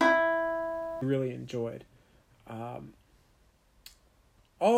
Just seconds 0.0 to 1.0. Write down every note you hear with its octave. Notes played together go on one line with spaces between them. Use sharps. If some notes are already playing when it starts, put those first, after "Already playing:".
E4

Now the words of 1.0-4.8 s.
really enjoyed. Um, all